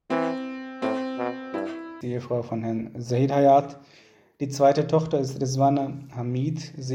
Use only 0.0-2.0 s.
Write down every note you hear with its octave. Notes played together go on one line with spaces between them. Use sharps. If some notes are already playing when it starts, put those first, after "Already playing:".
E3 C4
A2 C4
B2
G2 E4